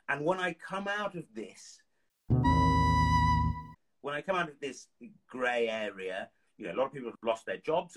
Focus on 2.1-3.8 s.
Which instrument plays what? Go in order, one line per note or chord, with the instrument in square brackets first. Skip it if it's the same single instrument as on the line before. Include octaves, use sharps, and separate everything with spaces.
[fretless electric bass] D2 B2
[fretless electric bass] A1 D#2 C4 [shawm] B5